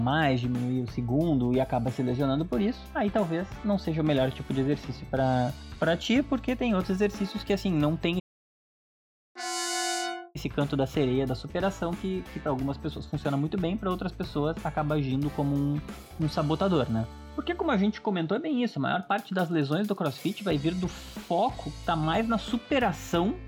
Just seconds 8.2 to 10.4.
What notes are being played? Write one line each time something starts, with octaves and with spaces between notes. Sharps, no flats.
B3 F4 F#5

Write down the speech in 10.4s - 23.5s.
esse canto da sereia da superação que, que para algumas pessoas funciona muito bem, para outras pessoas acaba agindo como um, um sabotador, né? Porque, como a gente comentou, é bem isso. A maior parte das lesões do crossfit vai vir do foco, tá mais na superação